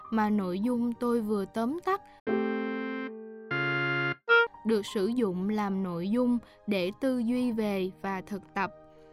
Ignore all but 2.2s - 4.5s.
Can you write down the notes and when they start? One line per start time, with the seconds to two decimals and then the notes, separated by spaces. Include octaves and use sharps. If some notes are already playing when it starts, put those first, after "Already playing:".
2.27 A3 C4 G4
3.51 C#3 F4 F5
4.29 A#4 E6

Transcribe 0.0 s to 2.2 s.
mà nội dung tôi vừa tóm tắt